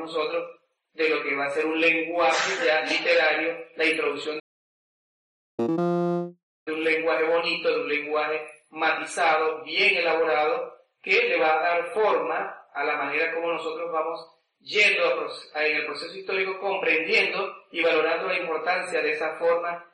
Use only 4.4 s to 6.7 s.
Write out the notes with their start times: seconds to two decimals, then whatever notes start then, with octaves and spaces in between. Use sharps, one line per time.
5.59 A#2
5.68 E3
5.78 F3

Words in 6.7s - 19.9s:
de un lenguaje bonito, de un lenguaje matizado, bien elaborado, que le va a dar forma a la manera como nosotros vamos yendo en el proceso histórico, comprendiendo y valorando la importancia de esa forma